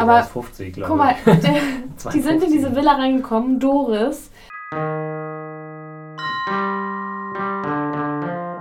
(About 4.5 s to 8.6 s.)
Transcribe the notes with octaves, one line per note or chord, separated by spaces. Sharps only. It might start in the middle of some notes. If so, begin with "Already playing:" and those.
Already playing: D#6 G#6 B6 D#7
D#3
C6 F6 A#6
G3
G3
D3
D3
F3